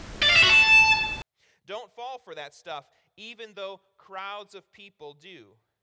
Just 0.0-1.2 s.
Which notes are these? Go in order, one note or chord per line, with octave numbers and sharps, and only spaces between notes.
D5
F5
E5
F#4
A5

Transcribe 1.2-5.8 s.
Don't fall for that stuff, even though crowds of people do.